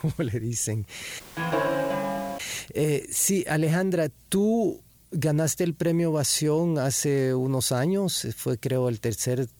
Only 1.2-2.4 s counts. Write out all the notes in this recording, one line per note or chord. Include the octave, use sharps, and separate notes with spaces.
F2 A2 E3
D3 C#4 E4 A#4 C5 G#5
G3 F5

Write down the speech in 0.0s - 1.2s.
Como le dicen.